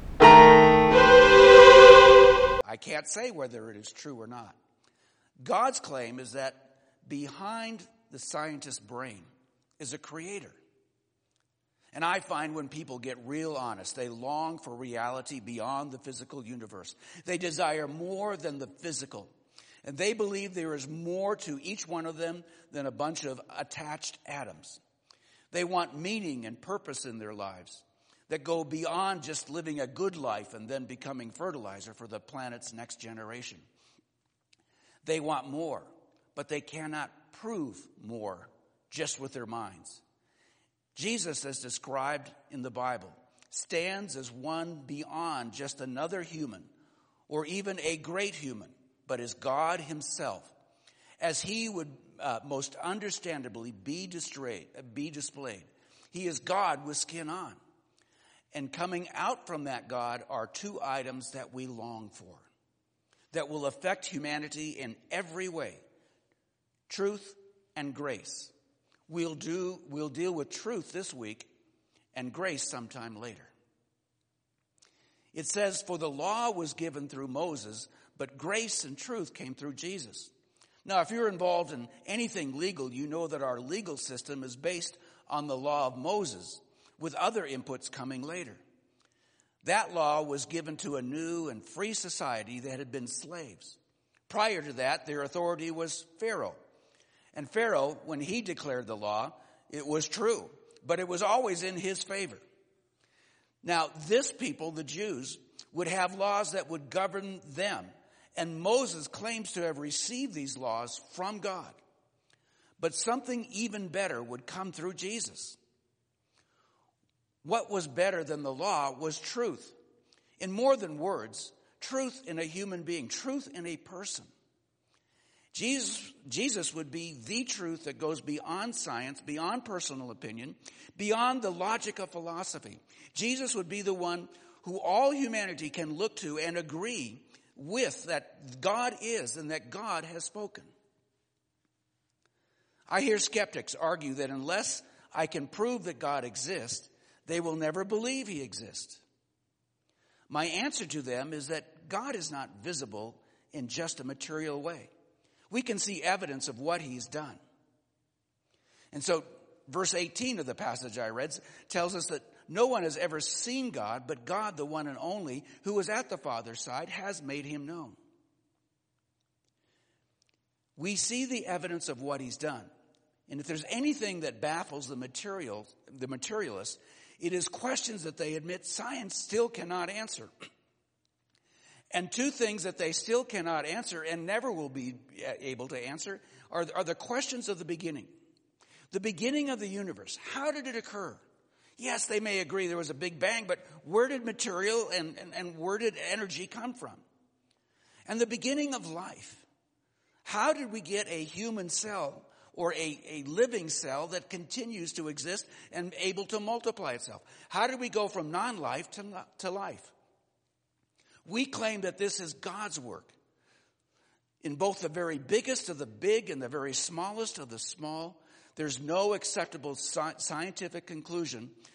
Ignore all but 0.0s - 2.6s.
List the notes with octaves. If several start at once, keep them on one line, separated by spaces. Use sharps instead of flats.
D#3 A3 A#5
G4 B4 C5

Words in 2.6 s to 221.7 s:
I can't say whether it is true or not. God's claim is that behind the scientist's brain is a creator. And I find when people get real honest, they long for reality beyond the physical universe. They desire more than the physical. And they believe there is more to each one of them than a bunch of attached atoms. They want meaning and purpose in their lives that go beyond just living a good life and then becoming fertilizer for the planet's next generation. They want more, but they cannot prove more just with their minds. Jesus, as described in the Bible, stands as one beyond just another human or even a great human, but as God himself as he would uh, most understandably be displayed, be displayed. He is God with skin on. And coming out from that God are two items that we long for that will affect humanity in every way. Truth and grace. We'll do, we'll deal with truth this week and grace sometime later. It says, for the law was given through Moses, but grace and truth came through Jesus. Now, if you're involved in anything legal, you know that our legal system is based on the law of Moses, with other inputs coming later. That law was given to a new and free society that had been slaves. Prior to that, their authority was Pharaoh. And Pharaoh, when he declared the law, it was true, but it was always in his favor. Now, this people, the Jews, would have laws that would govern them and Moses claims to have received these laws from God. But something even better would come through Jesus. What was better than the law was truth. In more than words, truth in a human being, truth in a person. Jesus, Jesus would be the truth that goes beyond science, beyond personal opinion, beyond the logic of philosophy. Jesus would be the one who all humanity can look to and agree with that God is and that God has spoken. I hear skeptics argue that unless I can prove that God exists, they will never believe he exists. My answer to them is that God is not visible in just a material way we can see evidence of what he's done. And so verse 18 of the passage I read tells us that no one has ever seen God, but God, the one and only, who is at the Father's side, has made him known. We see the evidence of what he's done. And if there's anything that baffles the material, the materialists, it is questions that they admit science still cannot answer. And two things that they still cannot answer and never will be uh, able to answer are, are the questions of the beginning. The beginning of the universe. How did it occur? Yes, they may agree there was a big bang, but where did material and, and, and where did energy come from? And the beginning of life. How did we get a human cell or a, a living cell that continues to exist and able to multiply itself? How did we go from non-life to, to life? We claim that this is God's work. In both the very biggest of the big and the very smallest of the small, there's no acceptable scientific conclusion